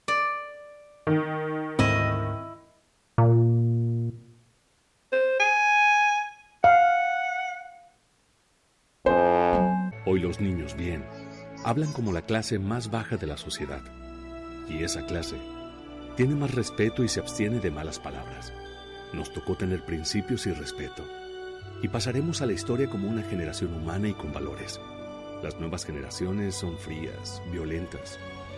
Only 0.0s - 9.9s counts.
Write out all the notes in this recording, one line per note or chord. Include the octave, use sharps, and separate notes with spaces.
D5
D#3
D2 G#2 C4 E4 D#5
A#2
C5
G#5
F5 F#5
F2 E4 C5 G#5
F#3 B3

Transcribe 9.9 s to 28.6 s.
Hoy los niños bien. Hablan como la clase más baja de la sociedad. Y esa clase tiene más respeto y se abstiene de malas palabras. Nos tocó tener principios y respeto. Y pasaremos a la historia como una generación humana y con valores. Las nuevas generaciones son frías, violentas.